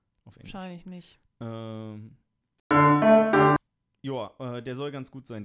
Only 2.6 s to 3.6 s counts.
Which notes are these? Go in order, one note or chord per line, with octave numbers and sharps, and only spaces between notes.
D3
A3
D3 G4